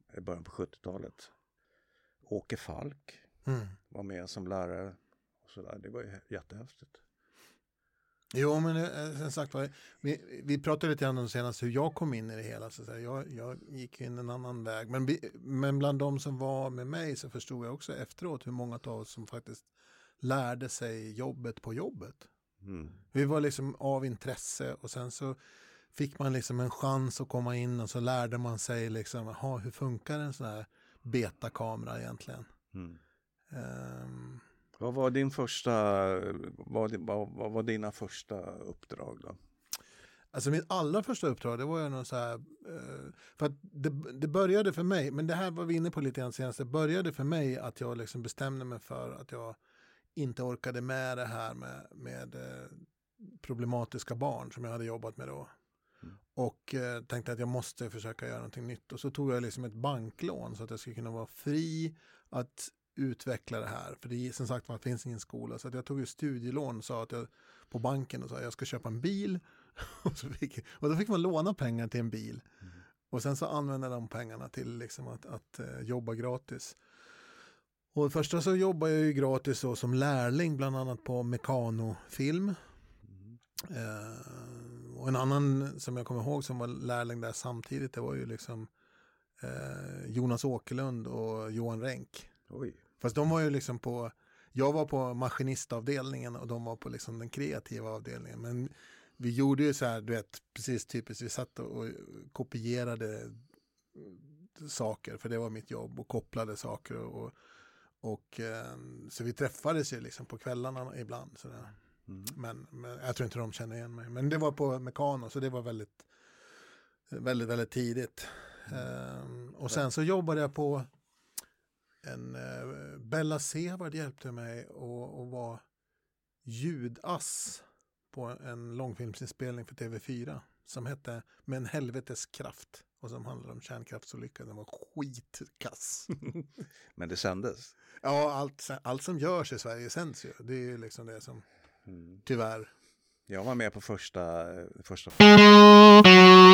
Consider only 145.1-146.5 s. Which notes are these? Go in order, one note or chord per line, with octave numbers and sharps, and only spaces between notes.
G#3
G#3
F#3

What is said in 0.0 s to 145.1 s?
I början på 70-talet. Åke Falk Mm. var med som lärare. Och så där. Det var ju jättehäftigt. Jo, men eh, som sagt var, vi, vi pratade lite grann om senast hur jag kom in i det hela. Så. Jag, jag gick in en annan väg. Men, men bland de som var med mig så förstod jag också efteråt hur många av oss som faktiskt lärde sig jobbet på jobbet. Mm. Vi var liksom av intresse och sen så fick man liksom en chans att komma in och så lärde man sig liksom, aha, hur funkar en sån här betakamera egentligen? Mm. Ehm, Vad var din första, vad, vad, vad var dina första uppdrag då? Alltså mitt allra första uppdrag det var ju någon så här, eh, för att det, det började för mig, men det här var vi inne på lite grann senast, det började för mig att jag liksom bestämde mig för att jag inte orkade med det här med, med eh, problematiska barn som jag hade jobbat med då. Och eh, tänkte att jag måste försöka göra någonting nytt. Och så tog jag liksom ett banklån så att jag skulle kunna vara fri att utveckla det här. För det som sagt det finns ingen skola. Så jag tog ett studielån och sa att jag på banken och sa att jag ska köpa en bil. och, så fick, och då fick man låna pengar till en bil. Och sen så använde de pengarna till liksom att, att eh, jobba gratis. Och första så jobbade jag ju gratis då som lärling bland annat på Mekanofilm. Eh, och en annan som jag kommer ihåg som var lärling där samtidigt det var ju liksom eh, Jonas Åkerlund och Johan Renck. Oj. Fast de var ju liksom på, jag var på maskinistavdelningen och de var på liksom den kreativa avdelningen. Men vi gjorde ju så här, du vet, precis typiskt, vi satt och kopierade saker, för det var mitt jobb, och kopplade saker. Och, och, eh, så vi träffades ju liksom på kvällarna ibland. Så där. Men, men jag tror inte de känner igen mig. Men det var på Mekano, så det var väldigt, väldigt, väldigt tidigt. Ehm, och sen så jobbade jag på en eh, Bella Sevard hjälpte mig och, och var ljudass på en långfilmsinspelning för TV4 som hette Med en helvetes kraft och som handlade om kärnkraftsolyckan. Den var skitkass. Men det sändes. ja, allt, allt som görs i Sverige sänds ju. Det är ju liksom det som tyvärr. Jag var med på första, första